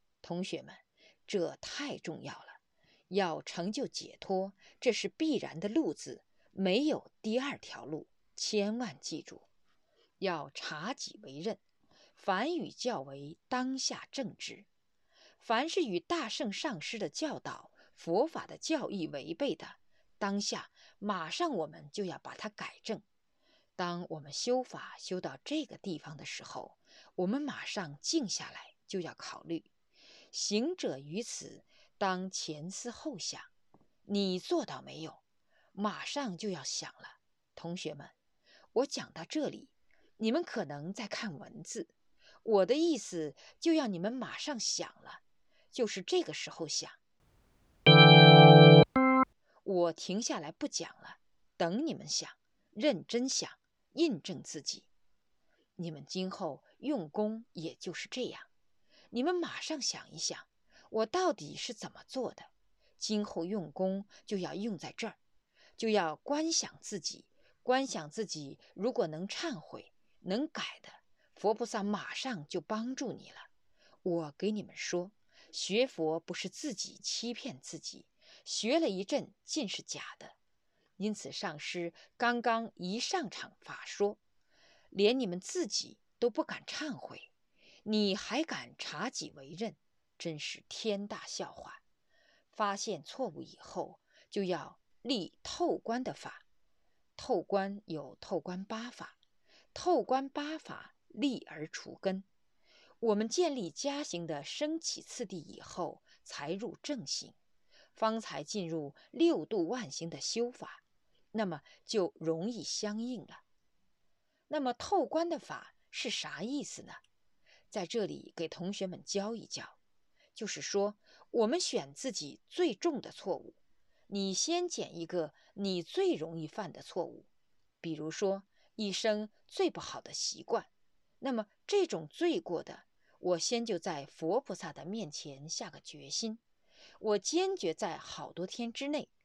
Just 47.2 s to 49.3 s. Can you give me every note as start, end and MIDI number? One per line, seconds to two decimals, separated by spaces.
47.87 48.83 50
47.87 48.83 52
47.87 48.83 79
48.96 49.23 60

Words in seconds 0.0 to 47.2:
同学们？这太重要了！要成就解脱，这是必然的路子，没有第二条路，千万记住，要察己为任。凡语教为当下正直，凡是与大圣上师的教导、佛法的教义违背的，当下马上我们就要把它改正。当我们修法修到这个地方的时候，我们马上静下来，就要考虑。行者于此，当前思后想，你做到没有？马上就要想了。同学们，我讲到这里，你们可能在看文字。我的意思就要你们马上想了，就是这个时候想。